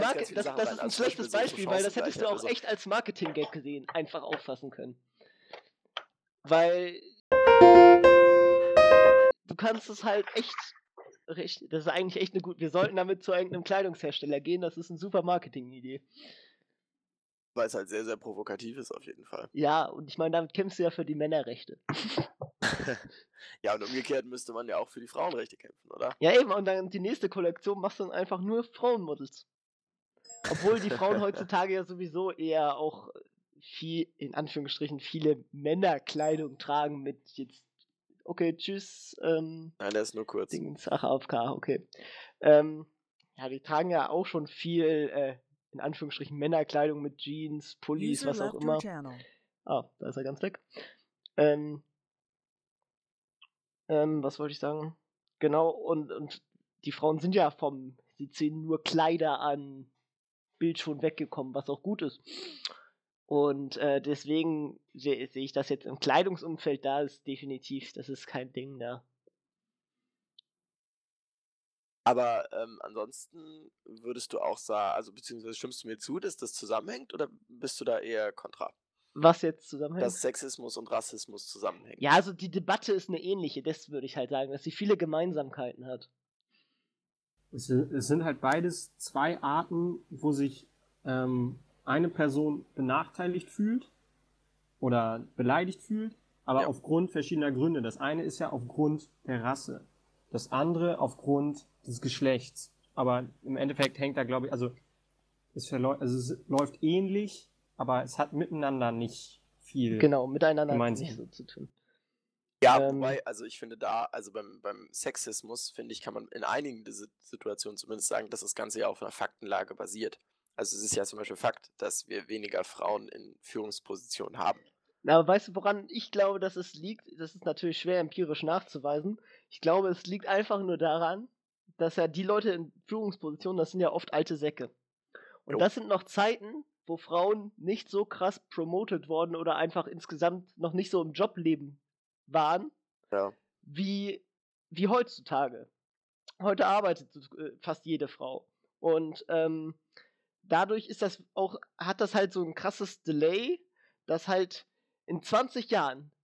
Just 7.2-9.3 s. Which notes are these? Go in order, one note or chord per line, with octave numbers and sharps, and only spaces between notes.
C5
A#4
F4
F4
C5
D#5
C5
C5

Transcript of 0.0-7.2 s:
Marketing, das, das ist ein schlechtes Beispiel, weil das hättest du auch also, echt als Marketing-Gag gesehen, einfach auffassen können. Weil